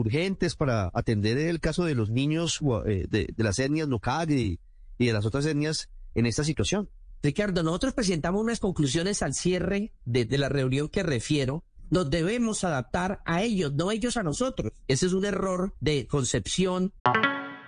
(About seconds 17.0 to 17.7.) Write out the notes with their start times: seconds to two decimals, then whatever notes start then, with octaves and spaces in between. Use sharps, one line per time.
17.06 B2
17.15 A3
17.23 C#4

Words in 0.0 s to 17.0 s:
urgentes para atender el caso de los niños eh, de, las etnias Nukag y, de las otras etnias en esta situación? Ricardo, nosotros presentamos unas conclusiones al cierre de la reunión que refiero. Nos debemos adaptar a ellos, no ellos a nosotros. Ese es un error de concepción